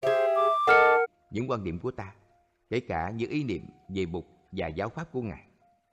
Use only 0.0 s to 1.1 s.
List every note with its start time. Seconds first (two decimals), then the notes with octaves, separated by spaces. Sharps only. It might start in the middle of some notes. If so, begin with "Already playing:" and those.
0.03 G4 G#4 C5 E5
0.36 D6
0.67 D#4 A4 A#4 F#5 A5 F6 C#7